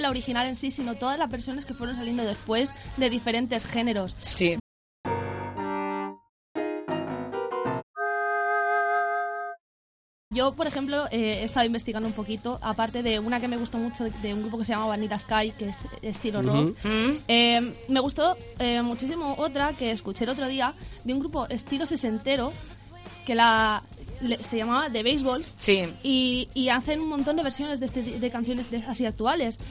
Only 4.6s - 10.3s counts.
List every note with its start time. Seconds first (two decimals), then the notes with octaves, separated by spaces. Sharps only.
5.05 G1 B2 A#4
5.57 G3 D4 A#5
6.55 D#4 F4 G#4 D#5
6.88 G#1 E3 D#5 A#5
7.07 G#1 B3
7.32 G4 A#4 B4
7.51 F#4 A#4 B4 C6
7.65 A#1 C3 A5
7.96 G#4 F5 D#6 G6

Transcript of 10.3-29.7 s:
Yo, por ejemplo, eh, he estado investigando un poquito, aparte de una que me gustó mucho de, de un grupo que se llama Vanilla Sky, que es estilo rock. Eh, me gustó eh, muchísimo otra que escuché el otro día de un grupo estilo sesentero que la se llamaba The Baseball Sí. y, y hacen un montón de versiones de, este, de canciones de- así actuales.